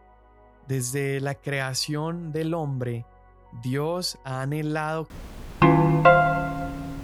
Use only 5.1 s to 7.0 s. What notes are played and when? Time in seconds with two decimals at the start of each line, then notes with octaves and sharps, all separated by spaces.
5.62 D#3 E3 C#4 F4
6.05 C5 E5 F5